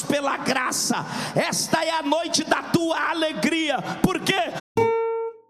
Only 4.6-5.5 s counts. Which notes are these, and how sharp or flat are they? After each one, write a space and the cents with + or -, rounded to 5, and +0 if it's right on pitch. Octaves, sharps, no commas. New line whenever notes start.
A#4 -45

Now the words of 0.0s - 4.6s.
pela graça? Esta é a noite da tua alegria. Por quê?